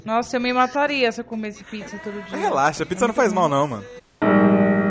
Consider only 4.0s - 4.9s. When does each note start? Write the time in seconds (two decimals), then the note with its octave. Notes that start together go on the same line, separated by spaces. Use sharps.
4.22 A#1 G#2 G3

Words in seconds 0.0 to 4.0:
Nossa, eu me mataria se eu comesse pizza todo dia. Relaxa, pizza não faz mal não, mano.